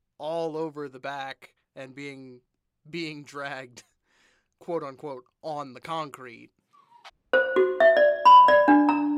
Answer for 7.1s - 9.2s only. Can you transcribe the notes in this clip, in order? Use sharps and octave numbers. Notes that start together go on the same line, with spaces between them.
C5
F#4
E5
D5
B5
D5
D4
A#5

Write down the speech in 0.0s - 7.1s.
all over the back and being being dragged, quote unquote, on the concrete.